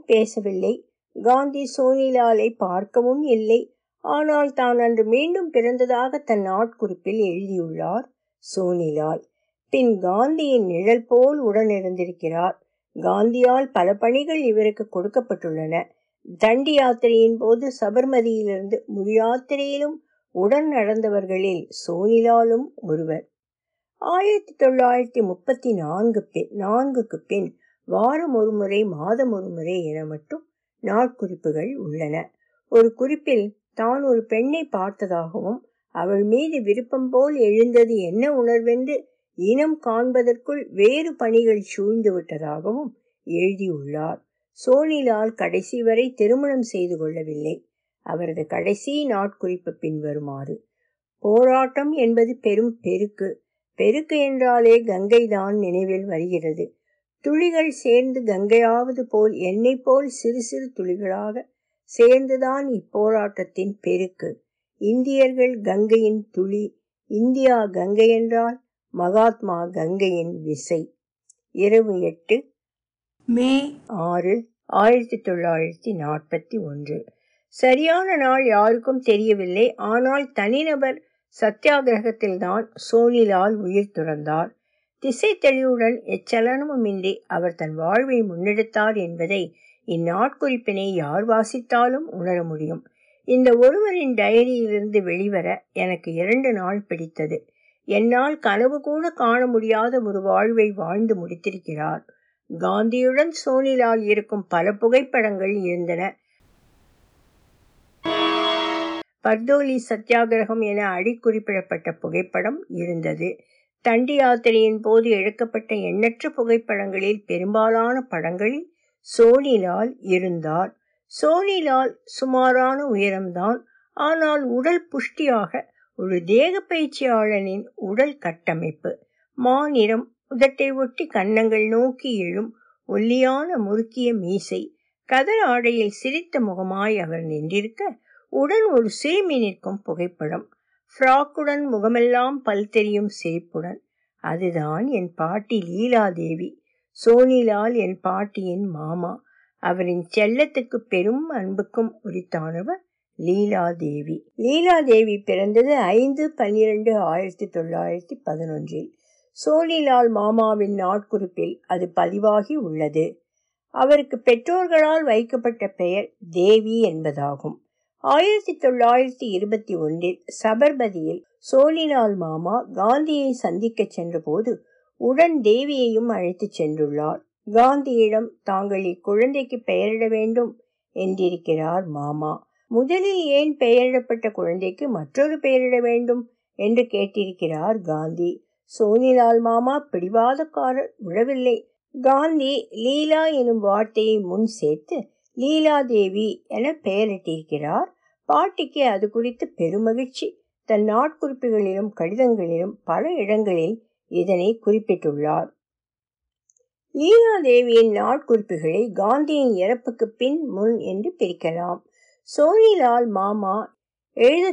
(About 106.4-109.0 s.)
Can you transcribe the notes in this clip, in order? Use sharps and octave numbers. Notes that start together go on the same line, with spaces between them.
A#2 G#3 A#3 E4 E5 A#5 C6 C#6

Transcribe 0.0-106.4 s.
பேசவில்லை. காந்தி சோனிலாலை பார்க்கவும் இல்லை. ஆனால் தான் அன்று மீண்டும் பிறந்ததாக தன் நாட்குறிப்பில் எழுதியுள்ளார் சோனிலால் பின் காந்தியின் நிழல் போல் உடனிருந்திருக்கிறார். காந்தியால் பல பணிகள் இவருக்கு கொடுக்கப்பட்டுள்ளன. தண்டி யாத்திரையின் போது சபர்மதியிலிருந்து முழு யாத்திரையிலும் உடன் நடந்தவர்களில் சோனிலாலும் ஒருவர். ஆயிரத்தி தொள்ளாயிரத்தி முப்பத்தி நான்கு நான்குக்கு பின் வாரம் ஒரு முறை மாதம் ஒரு முறை என மட்டும் நாட்குறிப்புகள் உள்ளன. ஒரு குறிப்பில் தான் ஒரு பெண்ணை பார்த்ததாகவும் அவள் மீது விருப்பம் போல் எழுந்தது என்ன உணர்வென்று இனம் காண்பதற்குள் வேறு பணிகள் சூழ்ந்து விட்டதாகவும் எழுதியுள்ளார். சோனிலால் கடைசி வரை திருமணம் செய்து கொள்ளவில்லை. அவரது கடைசி நாட்குறிப்பு பின்வருமாறு போராட்டம் என்பது பெரும் பெருக்கு. பெருக்கு என்றாலே கங்கைதான் நினைவில் வருகிறது. துளிகள் சேர்ந்து கங்கையாவது போல் என்னை போல் சிறு சிறு துளிகளாக சேர்ந்துதான் இப்போராட்டத்தின் பெருக்கு. இந்தியர்கள் கங்கையின் துளி இந்தியா கங்கை என்றால் மகாத்மா கங்கையின் விசை. இரவு எட்டு மே ஆறு ஆயிரத்தி தொள்ளாயிரத்தி நாற்பத்தி ஒன்று. சரியான நாள் யாருக்கும் தெரியவில்லை. ஆனால் தனிநபர் சத்தியாகிரகத்தில்தான் சோனிலால் உயிர் துறந்தார். திசை தெளிவுடன் எச்சலனமுமின்றி அவர் தன் வாழ்வை முன்னெடுத்தார் என்பதை இந்நாட்குறிப்பினை யார் வாசித்தாலும் உணர முடியும். இந்த ஒருவரின் டயரியிலிருந்து வெளிவர எனக்கு இரண்டு நாள் பிடித்தது. என்னால் கனவு கூட காண முடியாத ஒரு வாழ்வை வாழ்ந்து முடித்திருக்கிறார். காந்தியுடன் சோனிலால் இருக்கும் பல புகைப்படங்கள் இருந்தன.